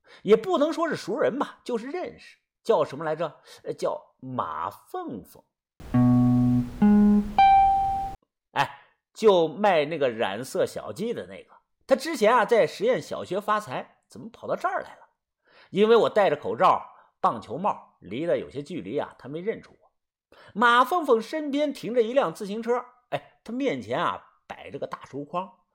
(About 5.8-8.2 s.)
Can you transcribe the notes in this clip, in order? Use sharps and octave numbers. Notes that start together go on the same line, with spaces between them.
B2
G#3
G5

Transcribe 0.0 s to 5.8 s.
也不能说是熟人吧，就是认识。叫什么来着？叫马凤凤。